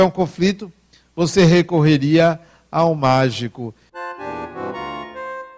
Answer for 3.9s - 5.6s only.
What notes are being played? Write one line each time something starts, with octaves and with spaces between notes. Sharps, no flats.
F4 C5 A5 F#6
E2 A#2 D4 G4 G#5
G2 B2 E3 C4 F#4
D2 F4 A#5 C#6
C5